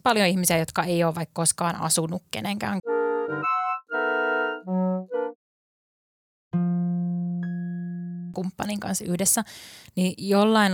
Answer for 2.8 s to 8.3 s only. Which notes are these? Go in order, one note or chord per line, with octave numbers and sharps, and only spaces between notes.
A#3 D4 G#4 A#4
G2 D3 D#4 A#4
F#5 C6 E6
B3 D#4 A4 A#4 E5 F6
F#3
A#3 D4 A#4 B4
F3
G#6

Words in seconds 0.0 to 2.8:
paljon ihmisiä, jotka ei ole vaikka koskaan asunut kenenkään